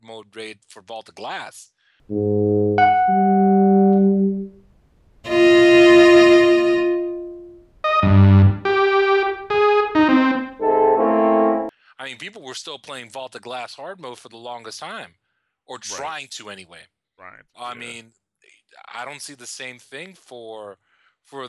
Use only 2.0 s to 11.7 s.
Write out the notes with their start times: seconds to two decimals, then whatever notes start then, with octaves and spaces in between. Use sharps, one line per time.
2.10 G#2
2.78 F#5
3.09 G3
5.29 F4 D#5
7.84 D#5
8.02 G2
8.65 G4
9.50 G#4
9.95 D#4
10.09 C4
10.60 G#2 C3 A4
10.97 A3 A#3 C4 C#4 E4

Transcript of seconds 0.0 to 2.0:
mode raid for Vault of Glass,